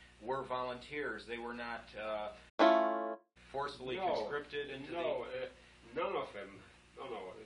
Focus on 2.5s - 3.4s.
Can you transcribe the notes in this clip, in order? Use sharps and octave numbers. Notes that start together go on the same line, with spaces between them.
A3 C#4 E4 F4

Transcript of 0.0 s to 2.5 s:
were volunteers. They were not uh,